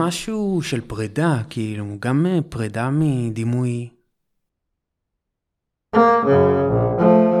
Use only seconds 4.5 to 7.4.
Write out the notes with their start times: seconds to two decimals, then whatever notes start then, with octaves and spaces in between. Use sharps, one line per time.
5.93 A#3
6.26 F#2 C#3
6.68 A#1
6.98 F3 A3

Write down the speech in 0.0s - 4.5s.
משהו של פרידה, כאילו, גם אה, פרידה מדימוי